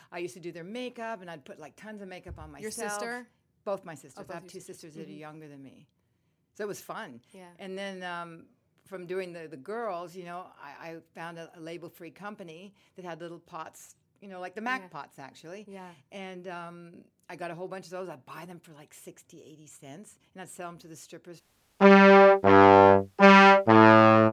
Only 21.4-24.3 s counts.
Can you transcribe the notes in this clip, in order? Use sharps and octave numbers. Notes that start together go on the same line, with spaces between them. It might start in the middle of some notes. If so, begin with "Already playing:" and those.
G3
G2
G3
A2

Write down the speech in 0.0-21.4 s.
I used to do their makeup, and I'd put like tons of makeup on myself. Your sister? Both my sisters. both I have two sisters. sisters that are younger than me, so it was fun. Yeah. And then um, from doing the the girls, you know, I, I found a, a label-free company that had little pots. You know, like the Mac Yeah. pots, actually. Yeah. And um, I got a whole bunch of those. I'd buy them for like 60, 80 cents, and I'd sell them to the strippers